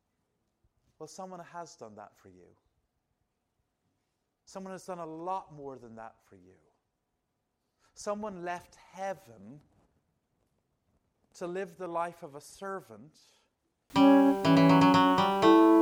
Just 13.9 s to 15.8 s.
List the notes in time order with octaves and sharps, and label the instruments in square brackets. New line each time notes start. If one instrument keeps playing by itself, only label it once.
[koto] G3 [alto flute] C#4
[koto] E3 [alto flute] C#4
[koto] E3
F#3
F#3
F#3
G3
[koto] A3 [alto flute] E4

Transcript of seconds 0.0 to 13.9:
Well, someone has done that for you. Someone has done a lot more than that for you. Someone left heaven to live the life of a servant